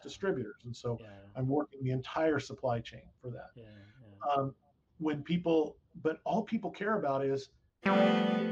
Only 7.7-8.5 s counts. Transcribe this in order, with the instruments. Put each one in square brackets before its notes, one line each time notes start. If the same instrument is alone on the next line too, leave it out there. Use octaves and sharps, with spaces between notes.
[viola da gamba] F3 A3 B3 [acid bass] G3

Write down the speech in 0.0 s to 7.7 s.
distributors and so Yeah. i'm working the entire supply chain for that Yeah. Yeah. um, when people but all people care about is